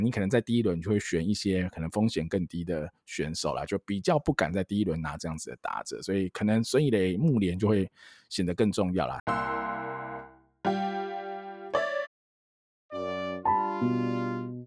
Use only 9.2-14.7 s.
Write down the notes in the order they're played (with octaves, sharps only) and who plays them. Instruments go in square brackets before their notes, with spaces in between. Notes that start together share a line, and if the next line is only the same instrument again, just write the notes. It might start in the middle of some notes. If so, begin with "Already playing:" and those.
[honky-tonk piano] C2 A#3 C6 E6
G3 F4 G4
C#5 D5 E5
[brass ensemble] F#2 D5
[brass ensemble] G3 D4 F4 [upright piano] A5 B5
[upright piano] B2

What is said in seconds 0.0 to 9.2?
你可能在第一轮就会选一些可能风险更低的选手啦，就比较不敢在第一轮拿这样子的打者，所以可能孙艺磊木联就会显得更重要啦。